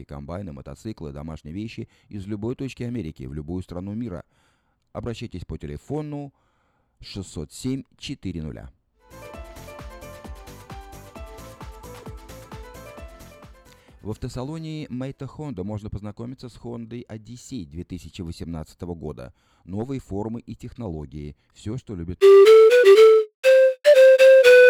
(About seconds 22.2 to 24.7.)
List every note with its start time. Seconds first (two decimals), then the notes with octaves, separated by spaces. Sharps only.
22.21 G4
22.46 A4
22.70 B4
22.84 G4
22.96 A4
23.44 C5
23.85 D5
23.95 C5
24.19 C5
24.44 B4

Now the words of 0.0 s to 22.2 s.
комбайны, мотоциклы, домашние вещи из любой точки Америки в любую страну мира. Обращайтесь по телефону 607 400. В автосалоне Мэйта Honda можно познакомиться с Honda Odyssey 2018 года. Новые формы и технологии. Все, что любят